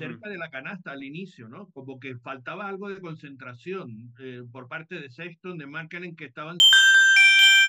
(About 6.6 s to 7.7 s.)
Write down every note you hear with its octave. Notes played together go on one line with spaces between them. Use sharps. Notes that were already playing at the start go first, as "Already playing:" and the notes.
Already playing: G7
G6
G6
D7
G7